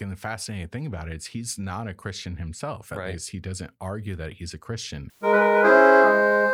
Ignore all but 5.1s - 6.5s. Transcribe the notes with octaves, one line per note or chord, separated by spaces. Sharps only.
G#3 A#4
B4
A#4
B4
C#4 E4 G#4 C5
G#3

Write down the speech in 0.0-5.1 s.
And the fascinating thing about it is he's not a Christian himself. At right. least he doesn't argue that he's a Christian.